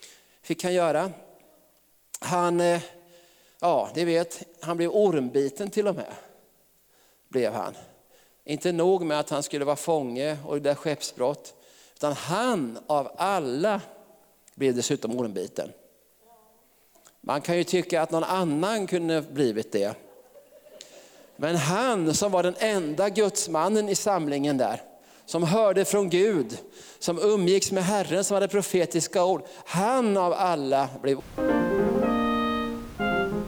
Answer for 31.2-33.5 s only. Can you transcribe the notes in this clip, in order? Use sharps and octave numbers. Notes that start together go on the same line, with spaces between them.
C4 D#4 C5
A#3 D4
F3
G3
F3 G#3
G3 A#3
G#3 C4
A#3 D4 D#5
G#3 C4 F5
F3
G3
F3 G#3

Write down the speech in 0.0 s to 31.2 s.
fick han göra. Han, eh, ja ni vet, han blev ormbiten till och med. Blev han. Inte nog med att han skulle vara fånge och lida skeppsbrott. Utan han av alla blev dessutom ormbiten. Man kan ju tycka att någon annan kunde blivit det. Men han som var den enda gudsmannen i samlingen där, som hörde från Gud, som umgicks med Herren, som hade profetiska ord. Han av alla blev